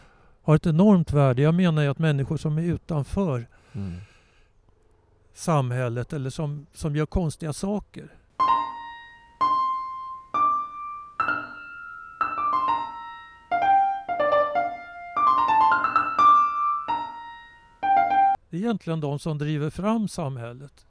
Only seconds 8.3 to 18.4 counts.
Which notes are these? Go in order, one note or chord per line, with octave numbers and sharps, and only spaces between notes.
C6
A#5
C6
D6
E6
F6
E6
D6
C6
A#5
F5
G5
F5
D5
D5
F5
D6
C6
A#5
A5
C6
F6
E6
E6
D6
A#5
G5
F5
G5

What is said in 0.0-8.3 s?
har ett enormt värde. Jag menar ju att människor som är utanför Mm. samhället eller som, som gör konstiga saker.